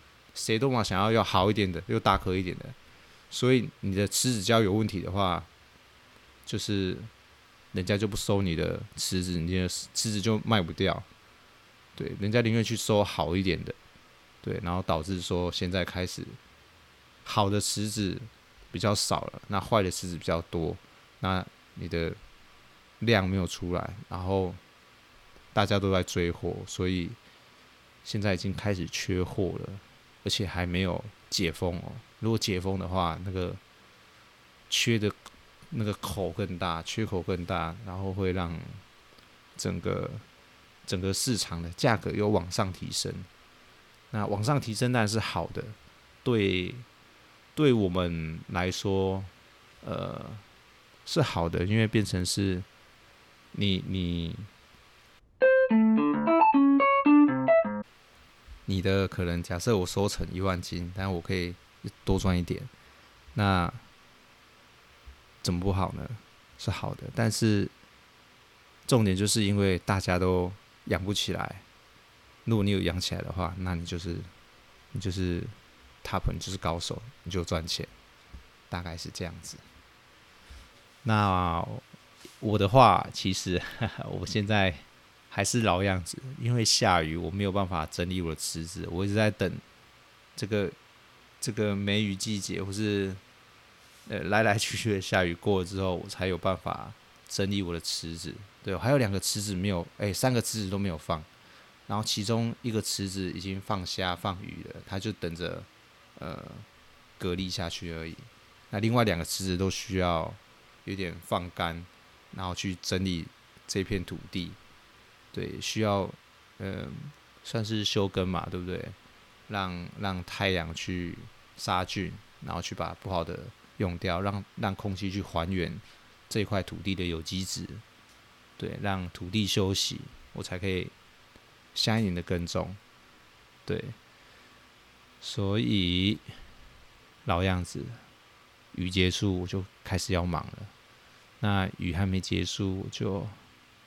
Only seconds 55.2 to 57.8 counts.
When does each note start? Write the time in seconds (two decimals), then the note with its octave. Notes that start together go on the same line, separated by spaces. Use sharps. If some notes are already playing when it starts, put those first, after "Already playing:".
55.42 C5
55.71 A3
55.98 D3
56.14 D2
56.27 E4
56.41 A5
56.54 C#4
56.80 C#5
57.06 D4
57.28 C3
57.48 E5
57.65 G#2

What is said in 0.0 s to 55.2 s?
谁都嘛想要要好一点的，又大颗一点的。所以你的池子胶有问题的话，就是人家就不收你的池子，你的池子就卖不掉。对，人家宁愿去收好一点的。对，然后导致说现在开始好的池子比较少了，那坏的池子比较多，那你的量没有出来，然后。”大家都在追货，所以现在已经开始缺货了，而且还没有解封哦。如果解封的话，那个缺的那个口更大，缺口更大，然后会让整个整个市场的价格又往上提升。那往上提升当然是好的，对对我们来说，呃，是好的，因为变成是你你。